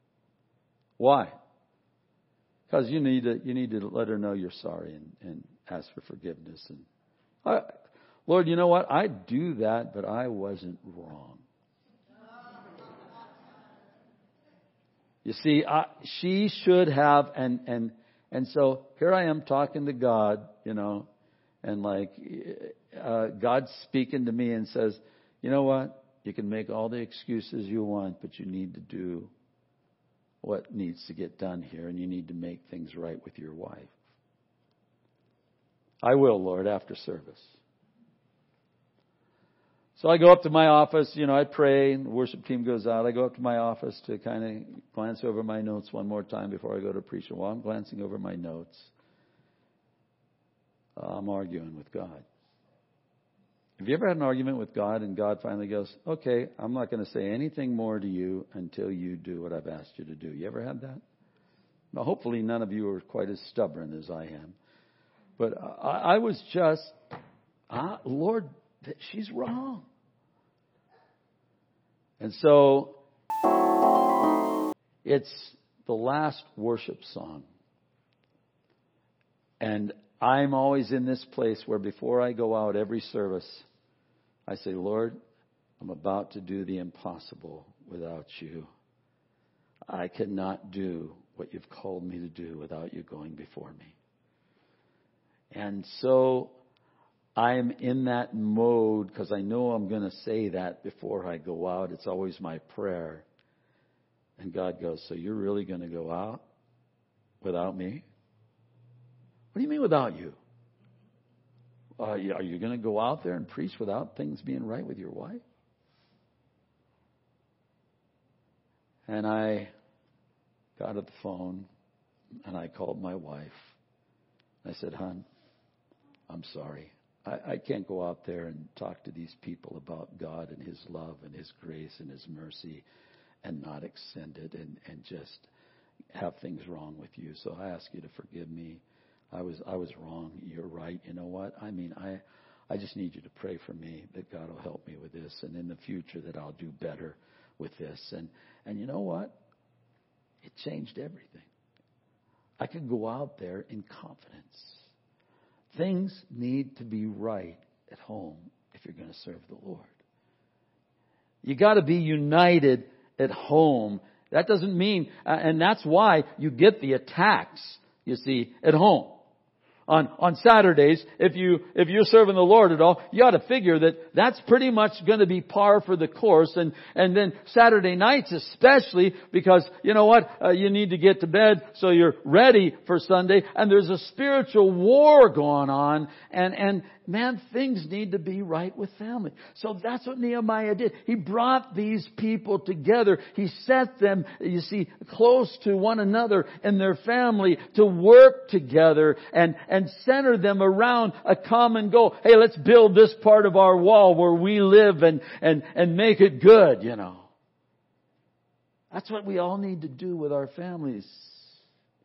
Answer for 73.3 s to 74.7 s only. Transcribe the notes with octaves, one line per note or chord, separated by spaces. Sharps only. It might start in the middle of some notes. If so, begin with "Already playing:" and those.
Already playing: A5
F#3 A3 C4 E4
F#3 A3 C4 E4
C6
B5
A3 D#4 C6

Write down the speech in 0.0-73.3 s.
Why? Because you need to, you need to let her know you're sorry and, and ask for forgiveness. And I, Lord, you know what? I do that, but I wasn't wrong. You see, I, she should have, and, and, and so here I am talking to God, you know, and like, uh, God's speaking to me and says, you know what? You can make all the excuses you want, but you need to do what needs to get done here, and you need to make things right with your wife. I will, Lord, after service. So I go up to my office, you know, I pray the worship team goes out. I go up to my office to kind of glance over my notes one more time before I go to preach. While I'm glancing over my notes, I'm arguing with God. Have you ever had an argument with God and God finally goes, okay, I'm not going to say anything more to you until you do what I've asked you to do. You ever had that? Now, hopefully none of you are quite as stubborn as I am. But I, I was just, ah, Lord, she's wrong. And so